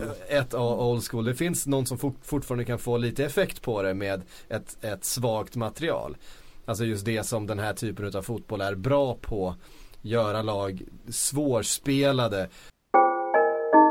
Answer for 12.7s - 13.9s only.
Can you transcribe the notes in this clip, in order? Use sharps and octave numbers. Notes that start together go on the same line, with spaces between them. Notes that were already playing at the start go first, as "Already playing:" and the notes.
F4 G#4 C5 G5
A#4 D#5 G#5
D#4 G#4 D#5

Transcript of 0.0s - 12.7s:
ett old school. Det finns någon som fort, fortfarande kan få lite effekt på det med ett, ett svagt material. Alltså just det som den här typen av fotboll är bra på. Göra lag svårspelade,